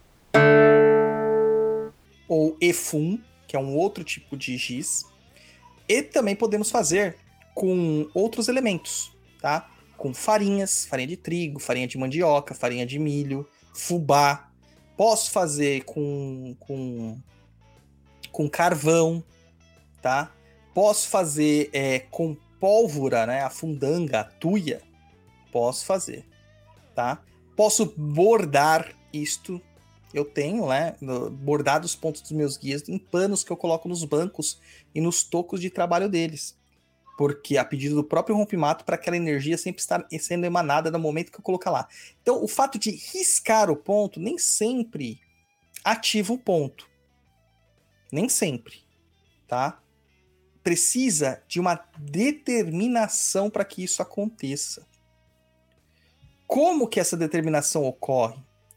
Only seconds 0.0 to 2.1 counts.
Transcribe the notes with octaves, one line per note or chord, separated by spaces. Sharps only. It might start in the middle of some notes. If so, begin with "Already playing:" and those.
D3 A3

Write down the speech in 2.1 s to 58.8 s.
Ou Efum, que é um outro tipo de giz. E também podemos fazer com outros elementos, tá? Com farinhas, farinha de trigo, farinha de mandioca, farinha de milho, fubá. Posso fazer com, com com carvão, tá? Posso fazer é, com pólvora, né? A fundanga, a tuia. Posso fazer, tá? Posso bordar isto. Eu tenho, né? Bordado os pontos dos meus guias em panos que eu coloco nos bancos e nos tocos de trabalho deles. Porque a pedido do próprio rompimato, para aquela energia sempre estar sendo emanada no momento que eu colocar lá. Então, o fato de riscar o ponto nem sempre ativa o ponto. Nem sempre, tá? Precisa de uma determinação para que isso aconteça. Como que essa determinação ocorre?